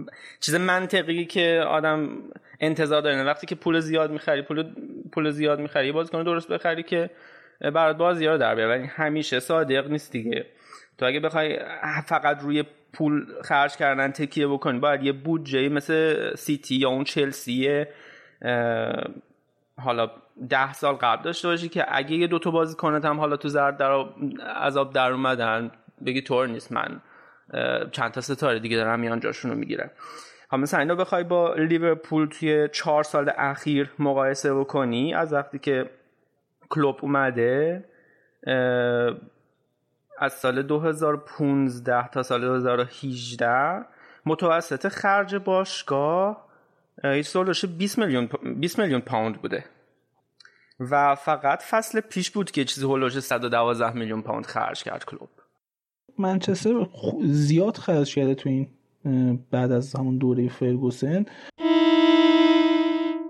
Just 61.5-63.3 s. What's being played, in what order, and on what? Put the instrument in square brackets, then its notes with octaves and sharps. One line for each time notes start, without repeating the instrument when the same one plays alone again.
[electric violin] D#4 E4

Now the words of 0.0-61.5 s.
چیز منطقی که آدم انتظار داره وقتی که پول زیاد می‌خری پول پول زیاد می‌خری بازیکن درست بخری که برات بازی رو در بیاره ولی همیشه صادق نیست دیگه. تو اگه بخوای فقط روی پول خرج کردن تکیه بکنی باید یه بودجه مثل سیتی یا اون چلسی حالا ده سال قبل داشته باشی که اگه یه دوتا بازی کنه هم حالا تو زرد در عذاب در اومدن بگی طور نیست من چند تا ستاره دیگه دارم میان جاشون رو می‌گیرن. حالا مثلا اینو بخوای با لیورپول توی چهار سال اخیر مقایسه بکنی از وقتی که کلوب اومده از سال 2015 تا سال 2018 متوسط خرج باشگاه هیچ سال 20 میلیون 20 میلیون پوند بوده. و فقط فصل پیش بود که چیزی هولوش 112 میلیون پوند خرج کرد کلوب. منچستر زیاد خرج کرده تو این بعد از همون دوره فرگوسن.